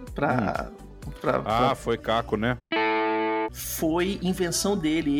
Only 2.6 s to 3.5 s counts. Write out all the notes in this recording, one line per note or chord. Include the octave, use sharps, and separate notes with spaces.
E4 A4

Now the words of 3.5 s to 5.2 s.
Foi invenção dele.